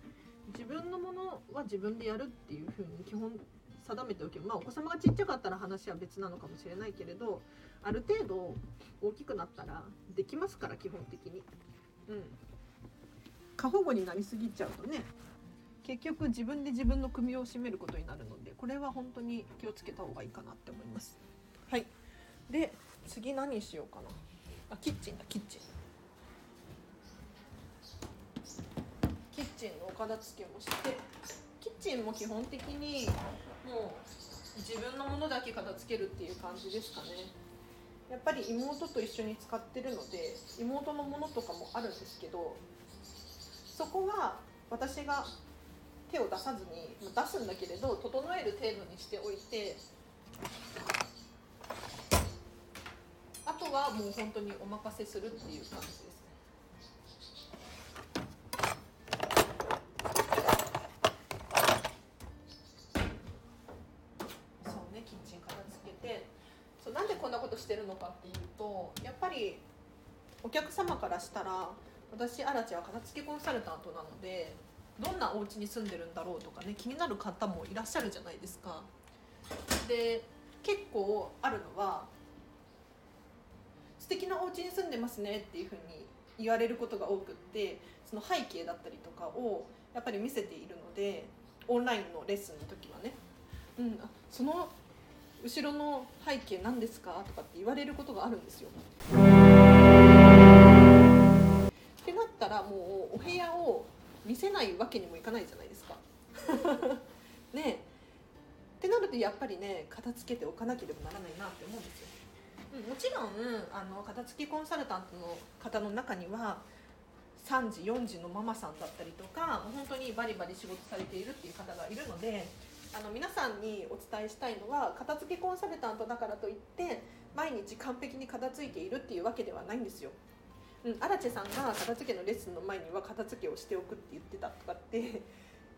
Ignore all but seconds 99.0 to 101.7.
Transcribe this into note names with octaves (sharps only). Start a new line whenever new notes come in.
E2 B2 G3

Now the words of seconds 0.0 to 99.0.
自分のものは自分でやるっていう風に基本定めておけばまあお子様がちっちゃかったら話は別なのかもしれないけれどある程度大きくなったらできますから基本的に。うん。過保護になりすぎちゃうとね結局自分で自分の首を絞めることになるのでこれは本当に気をつけた方がいいかなって思います。はい。で次何しようかな？あキッチンだキッチン。キッチンのお片付けもしてキッチンも基本的にもう自分のものだけ片付けるっていう感じですかね。やっぱり妹と一緒に使ってるので妹のものとかもあるんですけどそこは私が手を出さずに出すんだけれど整える程度にしておいてあとはもう本当にお任せするっていう感じですね。そうねキッチン片付けてそうなんでこんなことしてるのかっていうとやっぱりお客様からしたら私アラチは片付けコンサルタントなのでどんなお家に住んでるんだろうとかね気になる方もいらっしゃるじゃないですか。で結構あるのは素敵なお家に住んでますねっていうふうに言われることが多くってその背景だったりとかをやっぱり見せているのでオンラインのレッスンの時はね、うん、その後ろの背景何ですかとかって言われることがあるんですよ。